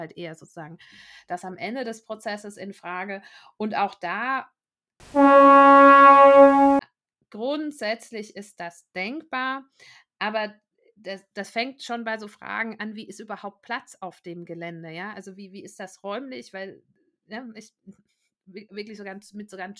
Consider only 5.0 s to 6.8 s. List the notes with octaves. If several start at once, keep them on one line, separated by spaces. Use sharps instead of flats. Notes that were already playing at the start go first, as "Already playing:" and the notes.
C#4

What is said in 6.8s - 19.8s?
grundsätzlich ist das denkbar, aber das, das fängt schon bei so Fragen an, wie ist überhaupt Platz auf dem Gelände, ja? Also wie, wie ist das räumlich? Weil ja, ich wirklich so ganz mit so ganz